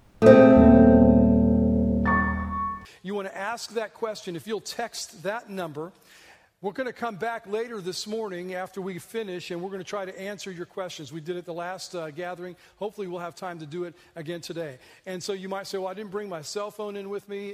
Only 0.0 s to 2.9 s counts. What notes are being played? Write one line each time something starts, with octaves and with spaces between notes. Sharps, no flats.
A3 C4 G#4 D#6
D#1 B3
C#6 A6